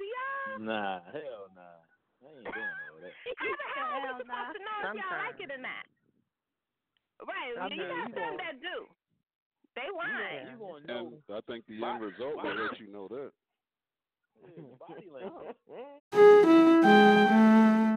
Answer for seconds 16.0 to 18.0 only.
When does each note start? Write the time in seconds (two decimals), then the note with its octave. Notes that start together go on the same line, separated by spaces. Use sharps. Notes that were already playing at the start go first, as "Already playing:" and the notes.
16.14 G#4
16.47 E4
16.84 G#3 G5
17.28 A3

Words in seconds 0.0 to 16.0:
y'all? Nah, hell nah. I ain't doing all that. How the hell are we supposed nah. to know if y'all like it or not? Right, I you mean, got you some that do. They whine. You gonna know And I think the end result will let you know that. yeah, body language.